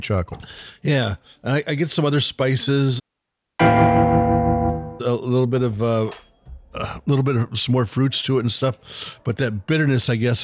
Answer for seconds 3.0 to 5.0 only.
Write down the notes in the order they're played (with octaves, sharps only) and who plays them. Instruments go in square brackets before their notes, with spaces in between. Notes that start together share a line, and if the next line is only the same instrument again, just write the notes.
[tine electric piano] A1 D#2 E3 F5 G5 B5